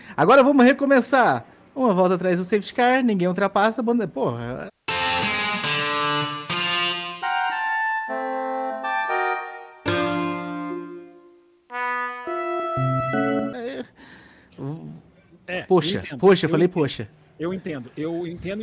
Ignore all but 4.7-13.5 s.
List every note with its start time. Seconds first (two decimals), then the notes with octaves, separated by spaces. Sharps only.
4.89 C4 A4
5.23 G#3
5.64 D3
6.50 F3 F4
7.23 F#5 G5 A#5 C6 F6 F#6
7.51 A5
8.09 A3 C4
8.84 G5 A5 D6
9.09 F#4 A#4 D#5 G5
9.86 F3 D4
11.72 B3
12.27 F4 E5
12.77 C3
13.13 A3 C#4 F#5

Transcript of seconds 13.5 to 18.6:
É... É, poxa, poxa, eu falei entendo. poxa. Eu entendo, eu entendo.